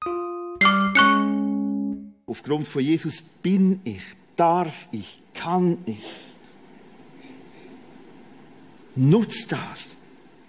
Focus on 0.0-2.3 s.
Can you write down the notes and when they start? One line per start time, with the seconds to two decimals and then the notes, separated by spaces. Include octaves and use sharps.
0.02 F4 D#6
0.61 G3 D6 F6 C7
0.95 G#3 C#4 C#6 F#6 C#7